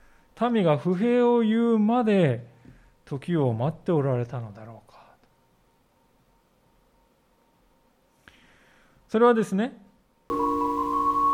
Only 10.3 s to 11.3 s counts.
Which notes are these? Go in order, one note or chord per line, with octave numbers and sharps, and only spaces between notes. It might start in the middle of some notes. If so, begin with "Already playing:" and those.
Already playing: D4 F4 A#4 C6 C#6
B5
B5
C6
C#6
C#6